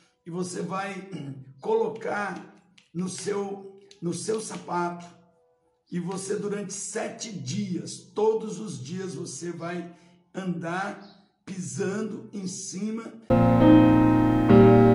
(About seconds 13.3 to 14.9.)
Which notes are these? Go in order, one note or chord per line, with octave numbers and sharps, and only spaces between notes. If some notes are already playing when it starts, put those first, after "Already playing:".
Already playing: A#2 F3 C4
C4 D#4
A#2 G3